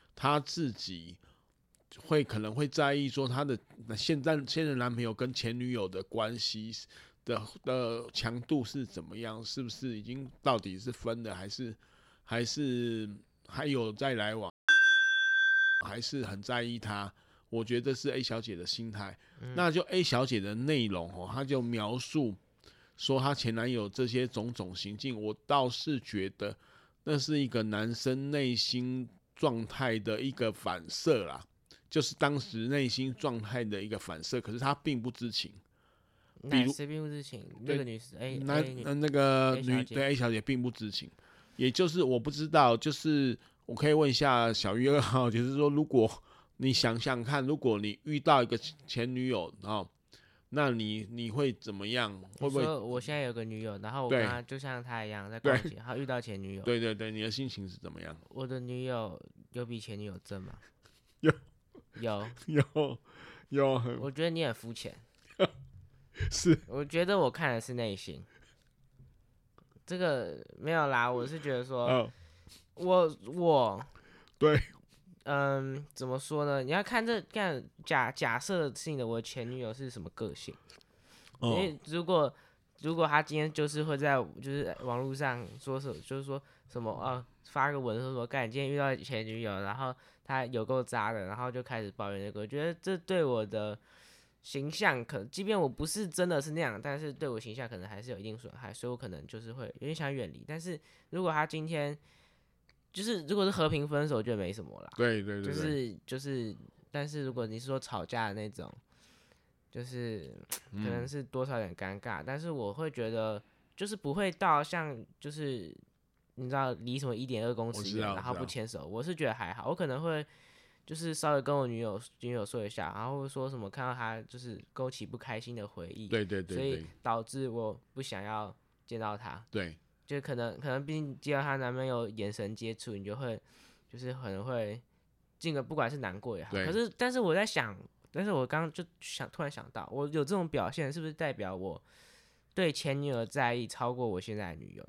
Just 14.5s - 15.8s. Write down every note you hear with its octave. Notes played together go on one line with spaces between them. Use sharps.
G6